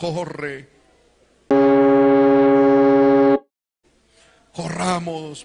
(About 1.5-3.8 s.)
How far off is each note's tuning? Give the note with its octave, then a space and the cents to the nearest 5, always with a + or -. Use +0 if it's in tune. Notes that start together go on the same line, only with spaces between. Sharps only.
C#4 +0 G#4 -25